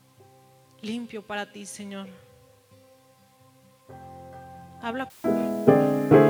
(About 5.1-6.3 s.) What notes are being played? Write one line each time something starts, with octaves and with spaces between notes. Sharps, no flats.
G#3 B3 E4
D3 G#3 C4 G#4 D5
D3 A3 E4 G#4 C5